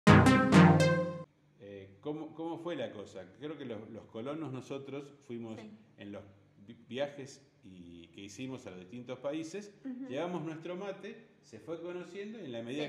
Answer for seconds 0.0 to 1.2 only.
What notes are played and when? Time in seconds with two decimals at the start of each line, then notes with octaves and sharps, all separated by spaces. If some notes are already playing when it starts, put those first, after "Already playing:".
0.07 C2 G2 B2 D#3 G#3
0.26 C4
0.52 G2 D#3 F3
0.80 C5